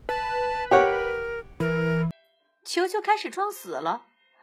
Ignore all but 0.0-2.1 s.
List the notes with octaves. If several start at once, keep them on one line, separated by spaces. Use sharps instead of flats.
B4 A5
G4 A#4 C#5 F#5
E3 A#4